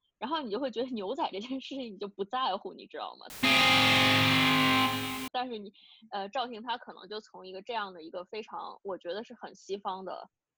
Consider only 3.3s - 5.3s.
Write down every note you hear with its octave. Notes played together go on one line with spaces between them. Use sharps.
C4 G#4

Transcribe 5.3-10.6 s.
但是你呃赵婷她可能就从一个这样的一个非常我觉得是很西方的